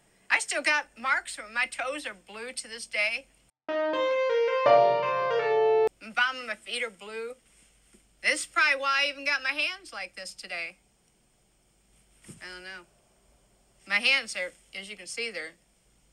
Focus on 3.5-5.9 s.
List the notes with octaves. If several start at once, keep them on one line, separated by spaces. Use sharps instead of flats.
D#4
C5
C5
A#4
C5
A#4 D5 F5
C5
A#4
A4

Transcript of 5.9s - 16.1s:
Bottom of my feet are blue. This is probably why I even got my hands like this today. I don't know. My hands are, as you can see, they're